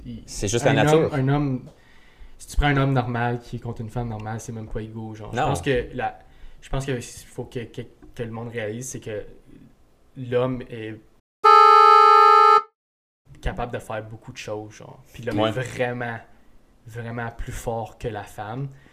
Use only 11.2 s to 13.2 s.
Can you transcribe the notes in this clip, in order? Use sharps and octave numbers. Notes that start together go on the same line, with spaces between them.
G#4 A4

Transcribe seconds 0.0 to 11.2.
c'est juste un la nature. Homme, un homme. Si tu prends un homme normal qui est contre une femme normale, c'est même pas égaux. Genre. Je Non. pense que la, je pense que faut que, que, que le monde réalise, c'est que l'homme est